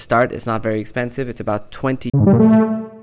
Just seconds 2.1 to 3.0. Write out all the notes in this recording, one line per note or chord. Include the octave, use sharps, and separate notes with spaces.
C#3
G#2
G3
A#2
A3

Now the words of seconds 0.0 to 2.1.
start. It's not very expensive. It's about 20